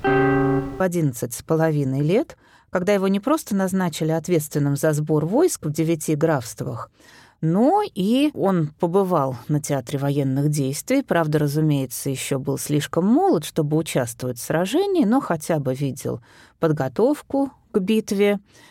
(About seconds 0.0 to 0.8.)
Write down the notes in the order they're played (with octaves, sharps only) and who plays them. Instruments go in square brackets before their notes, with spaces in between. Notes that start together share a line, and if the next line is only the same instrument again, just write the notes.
[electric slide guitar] C#3 G4